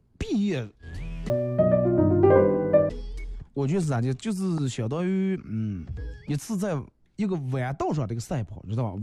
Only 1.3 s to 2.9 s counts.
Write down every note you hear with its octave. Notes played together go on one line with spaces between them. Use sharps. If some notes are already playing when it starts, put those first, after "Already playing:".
Already playing: B2 D5
B1 B2 D#5
D5
F4
G1 G2 D#3 D#4
F4
G4
C5
G1 G2 D#3 B4
D#3 D5